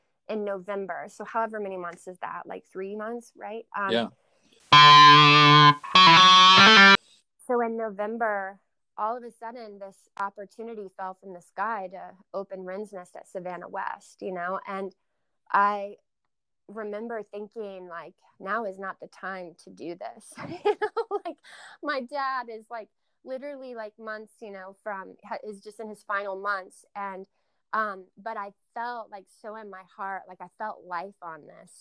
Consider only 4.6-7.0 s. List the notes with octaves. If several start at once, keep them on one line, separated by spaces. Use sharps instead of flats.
D3
F#3
E3
F#3
G3
A3
G3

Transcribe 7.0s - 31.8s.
So in November, all of a sudden, this opportunity fell from the sky to open Wren's Nest at Savannah West, you know, and I remember thinking like now is not the time to do this you know? Like my dad is like literally like months you know from is just in his final months. And um, but I felt like so in my heart, like I felt life on this,